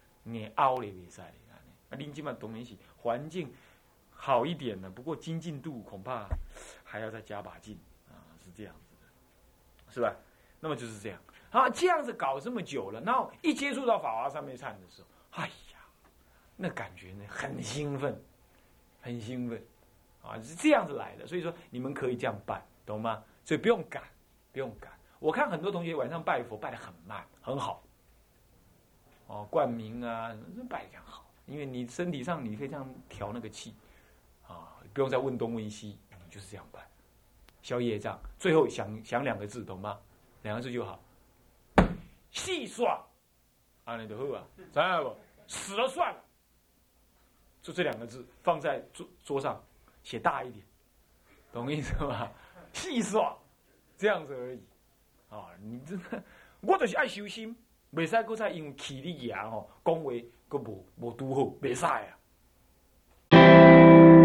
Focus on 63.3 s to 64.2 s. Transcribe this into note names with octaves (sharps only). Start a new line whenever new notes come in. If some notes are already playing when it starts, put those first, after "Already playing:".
E3 G3 C4 E4